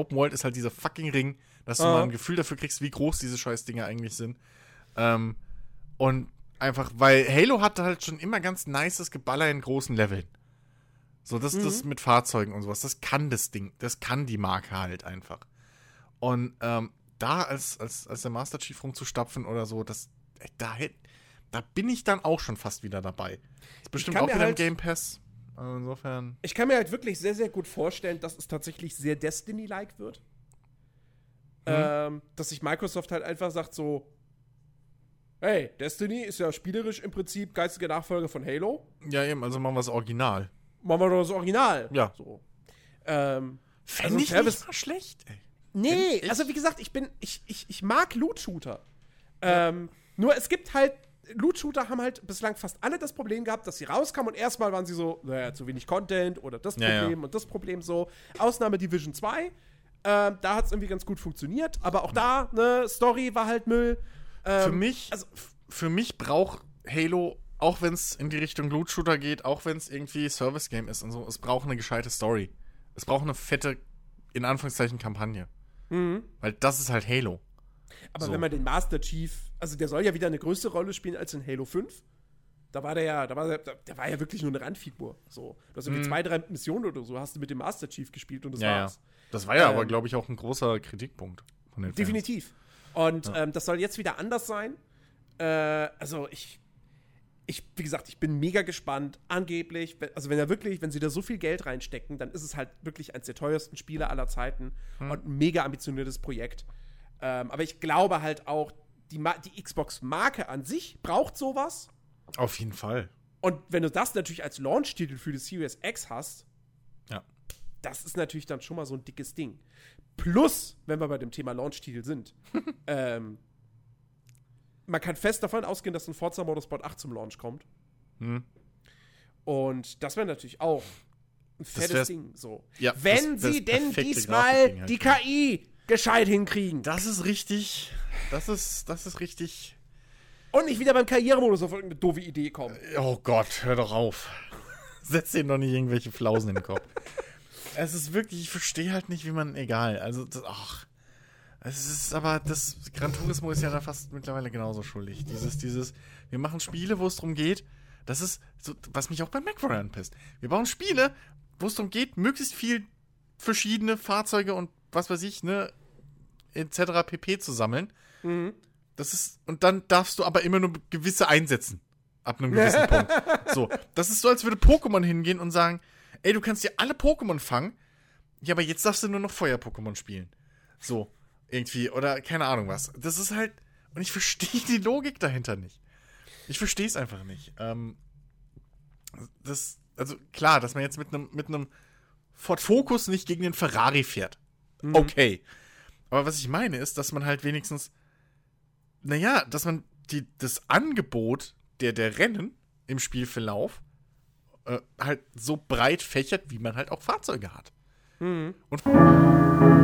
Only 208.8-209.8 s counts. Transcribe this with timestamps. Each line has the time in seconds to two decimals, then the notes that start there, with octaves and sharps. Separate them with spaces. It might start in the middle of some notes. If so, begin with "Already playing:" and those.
208.86 C#4
208.94 E2 C#3 E3 D4
209.61 C#3 E3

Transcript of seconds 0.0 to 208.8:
Open World ist halt dieser fucking Ring, dass du ah. mal ein Gefühl dafür kriegst, wie groß diese scheiß Dinge eigentlich sind. Ähm, und einfach, weil Halo hatte halt schon immer ganz nices Geballer in großen Leveln. So, das, mhm. das mit Fahrzeugen und sowas, das kann das Ding, das kann die Marke halt einfach. Und ähm, da als, als, als der Master Chief rumzustapfen oder so, das, da hätte, da bin ich dann auch schon fast wieder dabei. Ist bestimmt auch wieder halt, im Game Pass. Also insofern. Ich kann mir halt wirklich sehr, sehr gut vorstellen, dass es tatsächlich sehr Destiny-like wird. Hm. Ähm, dass sich Microsoft halt einfach sagt so, hey, Destiny ist ja spielerisch im Prinzip geistige Nachfolge von Halo. Ja, eben, also machen wir das Original. Machen wir das Original. Ja. So. Ähm, Fände also ich Service nicht schlecht, ey. Nee, also wie gesagt, ich bin, ich, ich, ich mag Loot-Shooter. Ähm, nur es gibt halt Loot-Shooter haben halt bislang fast alle das Problem gehabt, dass sie rauskamen und erstmal waren sie so, naja, zu wenig Content oder das Problem ja, ja. und das Problem so. Ausnahme Division 2. Äh, da hat es irgendwie ganz gut funktioniert, aber auch da, ne, Story war halt Müll. Ähm, für mich, also, für mich braucht Halo, auch wenn es in die Richtung Loot-Shooter geht, auch wenn es irgendwie Service-Game ist und so, es braucht eine gescheite Story. Es braucht eine fette, in Anführungszeichen, Kampagne. Mhm. Weil das ist halt Halo. Aber so. wenn man den Master Chief, also der soll ja wieder eine größere Rolle spielen als in Halo 5. Da war der ja, da war der, der war ja wirklich nur eine Randfigur. So. Du hast irgendwie mm. zwei, drei Missionen oder so, hast du mit dem Master Chief gespielt und das ja, war's. Ja. Das war ja ähm, aber, glaube ich, auch ein großer Kritikpunkt von den Fans. Definitiv. Und ja. ähm, das soll jetzt wieder anders sein. Äh, also ich, ich, wie gesagt, ich bin mega gespannt. Angeblich, also wenn er wirklich, wenn sie da so viel Geld reinstecken, dann ist es halt wirklich eines der teuersten Spiele aller Zeiten hm. und ein mega ambitioniertes Projekt. Ähm, aber ich glaube halt auch, die, die Xbox-Marke an sich braucht sowas. Auf jeden Fall. Und wenn du das natürlich als Launch-Titel für die Series X hast, ja. das ist natürlich dann schon mal so ein dickes Ding. Plus, wenn wir bei dem Thema Launch-Titel sind, ähm, man kann fest davon ausgehen, dass ein Forza Motorsport 8 zum Launch kommt. Hm. Und das wäre natürlich auch ein fettes Ding. So. Ja, wenn das, das sie denn diesmal halt. die KI gescheit hinkriegen. Das ist richtig. Das ist, das ist richtig. Und nicht wieder beim Karrieremodus auf irgendeine doofe Idee kommen. Oh Gott, hör doch auf. Setz dir doch nicht irgendwelche Flausen in den Kopf. es ist wirklich, ich verstehe halt nicht, wie man, egal. Also, das, ach. Es ist aber, das Gran Turismo ist ja da fast mittlerweile genauso schuldig. Dieses, dieses, wir machen Spiele, wo es darum geht, das ist, so, was mich auch bei McVory anpisst. Wir bauen Spiele, wo es darum geht, möglichst viel verschiedene Fahrzeuge und was weiß ich, ne, etc. pp. zu sammeln. Mhm. Das ist, und dann darfst du aber immer nur gewisse einsetzen. Ab einem gewissen Punkt. So. Das ist so, als würde Pokémon hingehen und sagen, ey, du kannst dir alle Pokémon fangen. Ja, aber jetzt darfst du nur noch Feuer-Pokémon spielen. So. Irgendwie. Oder keine Ahnung was. Das ist halt, und ich verstehe die Logik dahinter nicht. Ich verstehe es einfach nicht. Ähm, das, also klar, dass man jetzt mit einem, mit einem Ford Focus nicht gegen den Ferrari fährt. Mhm. Okay. Aber was ich meine ist, dass man halt wenigstens, naja, dass man die, das Angebot der, der Rennen im Spielverlauf äh, halt so breit fächert, wie man halt auch Fahrzeuge hat. Mhm. Und